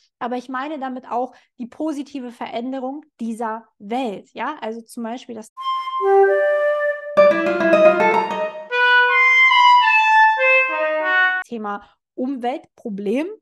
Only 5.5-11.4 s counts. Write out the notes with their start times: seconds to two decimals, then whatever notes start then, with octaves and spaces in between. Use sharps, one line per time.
5.59 C6
6.01 G4
6.28 D5
7.17 D5
7.31 E4
7.46 F4
7.60 E4
7.73 D#5
7.85 F4
8.00 A4
8.14 A#5
8.31 D#5
8.72 B4
9.10 C6
9.50 B5
9.82 A5
10.38 C5
10.71 D#4
11.02 F#4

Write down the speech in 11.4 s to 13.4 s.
Thema Umweltproblem,